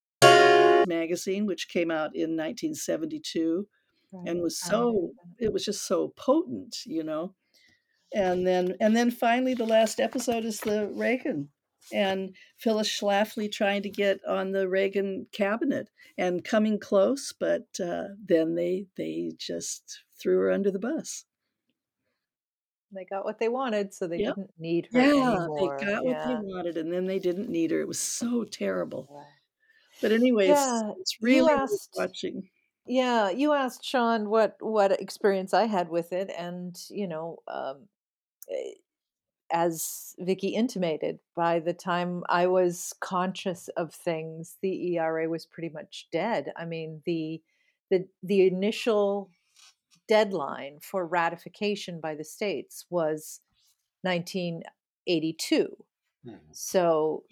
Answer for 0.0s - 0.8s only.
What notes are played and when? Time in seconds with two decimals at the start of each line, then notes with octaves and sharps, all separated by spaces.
0.22 G#3 C#4 F4 F#4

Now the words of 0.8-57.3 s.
Magazine, which came out in 1972 and was so it was just so potent, you know. And then and then finally the last episode is the Reagan and Phyllis Schlafly trying to get on the Reagan cabinet and coming close, but uh, then they they just threw her under the bus. They got what they wanted, so they Yep. didn't need her Yeah, anymore. they got what they wanted, and then they didn't need her. It was so terrible. But anyways, Yeah, it's really asked- watching. Yeah, you asked Sean what what experience I had with it, and you know, um, eh, as Vicki intimated, by the time I was conscious of things, the ERA was pretty much dead. I mean, the the the initial deadline for ratification by the states was 1982. Mhm. So,